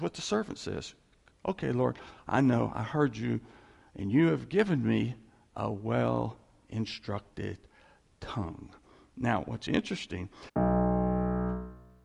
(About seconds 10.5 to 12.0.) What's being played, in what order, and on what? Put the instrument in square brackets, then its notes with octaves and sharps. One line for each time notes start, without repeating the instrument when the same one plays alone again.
[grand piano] B1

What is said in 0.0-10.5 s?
what the servant says. Okay, Lord, I know, I heard you, and you have given me a well instructed tongue. Now, what's interesting,